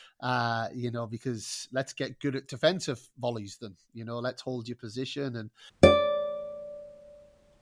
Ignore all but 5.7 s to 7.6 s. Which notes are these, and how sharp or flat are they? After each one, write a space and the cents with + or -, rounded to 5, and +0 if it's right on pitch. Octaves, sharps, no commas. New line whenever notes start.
D5 -5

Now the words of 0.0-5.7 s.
Uh, you know, because let's get good at defensive volleys then. You know, let's hold your position and,